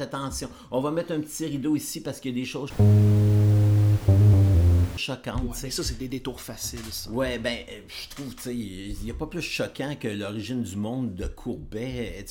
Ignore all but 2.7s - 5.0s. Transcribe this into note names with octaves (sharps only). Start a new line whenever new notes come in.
G#2
G2
G#2
G2
E2
F2